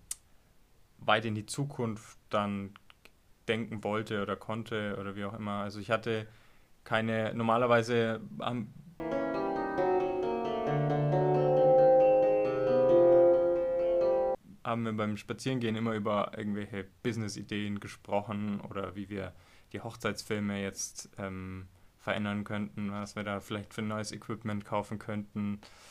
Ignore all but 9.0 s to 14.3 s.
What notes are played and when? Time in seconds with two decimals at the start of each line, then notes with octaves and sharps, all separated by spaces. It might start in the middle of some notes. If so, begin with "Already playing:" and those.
Already playing: E3 A#3
9.11 C#4
9.34 G3
9.56 D#4
9.78 F#3
10.00 F#3
10.23 A#3
10.45 A3
10.67 D3
10.90 D3
11.12 F#3
11.34 C4
11.57 D#3
11.78 D#3
12.00 G#3
12.22 G#3
12.45 C3
12.67 B3
12.89 F3
13.12 C#4
13.34 F3
13.56 F3
13.79 A3
14.01 G3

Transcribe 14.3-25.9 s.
haben wir beim Spazierengehen immer über irgendwelche Business-Ideen gesprochen oder wie wir die Hochzeitsfilme jetzt ähm, verändern könnten, was wir da vielleicht für neues Equipment kaufen könnten